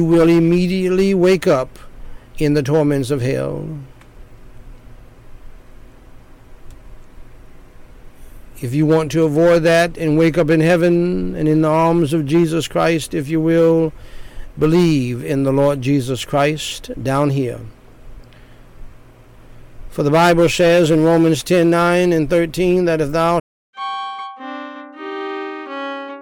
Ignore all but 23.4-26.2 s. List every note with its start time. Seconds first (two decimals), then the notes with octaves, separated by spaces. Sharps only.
23.76 G5 C#6
24.38 C4 D4
24.95 D#4 G4
25.68 C#4